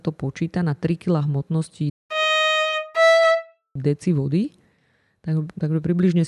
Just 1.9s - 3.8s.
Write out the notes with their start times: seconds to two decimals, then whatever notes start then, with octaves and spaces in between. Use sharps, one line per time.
2.13 D#5
2.97 E5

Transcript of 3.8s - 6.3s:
deci vody. Tak, takže približne